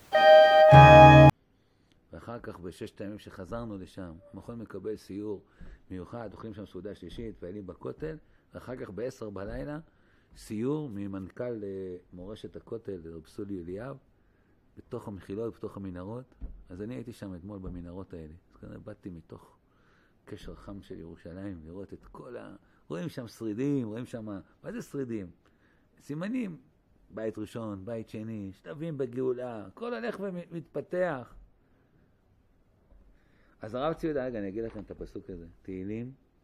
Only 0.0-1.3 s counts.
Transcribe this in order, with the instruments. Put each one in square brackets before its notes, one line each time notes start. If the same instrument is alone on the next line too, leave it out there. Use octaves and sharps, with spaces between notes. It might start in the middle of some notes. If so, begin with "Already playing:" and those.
[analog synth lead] D#5 [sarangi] G5
[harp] D#2 C#3 [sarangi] G#5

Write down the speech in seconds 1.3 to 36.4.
ואחר כך בששת הימים שחזרנו לשם, המכון מקבל סיור מיוחד, אוכלים שם סעודה שלישית, פעילים בכותל, ואחר כך בעשר בלילה, סיור ממנכ"ל אה, מורשת הכותל, רב סולי אליאב, בתוך המחילות, בתוך המנהרות. אז אני הייתי שם אתמול במנהרות האלה. אז כנראה באתי מתוך קשר חם של ירושלים, לראות את כל ה... רואים שם שרידים, רואים שם... מה זה שרידים? סימנים. בית ראשון, בית שני, שלבים בגאולה, הכל הולך ומתפתח. אז הרב ציודה, רגע, אני אגיד לכם את הפסוק הזה. תהילים,